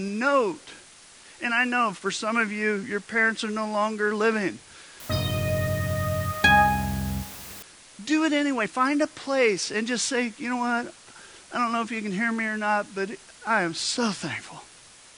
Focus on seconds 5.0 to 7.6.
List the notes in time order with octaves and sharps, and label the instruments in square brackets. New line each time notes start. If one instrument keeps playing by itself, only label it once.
[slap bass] F1 G2 A#2 [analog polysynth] D#5
[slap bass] C2 F2 [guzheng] G#5